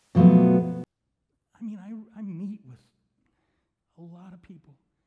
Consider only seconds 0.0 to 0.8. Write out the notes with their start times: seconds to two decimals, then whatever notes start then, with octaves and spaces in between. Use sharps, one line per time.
0.15 B2 F3 F#3 A3 B3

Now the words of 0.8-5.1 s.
I mean, I, I meet with a lot of people